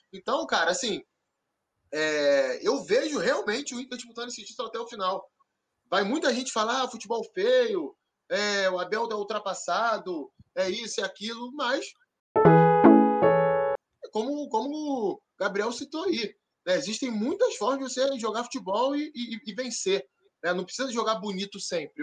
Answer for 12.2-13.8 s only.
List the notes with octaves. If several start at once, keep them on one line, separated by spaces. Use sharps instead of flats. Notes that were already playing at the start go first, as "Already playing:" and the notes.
A4
E3 G#4 B4
A3 C#4 E4
E3 A4 C#5